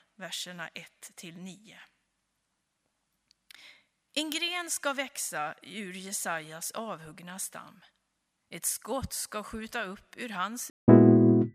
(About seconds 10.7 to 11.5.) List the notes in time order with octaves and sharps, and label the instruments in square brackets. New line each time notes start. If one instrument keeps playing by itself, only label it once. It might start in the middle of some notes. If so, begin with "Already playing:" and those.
[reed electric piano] A#2 G#3 B3 E4 F#4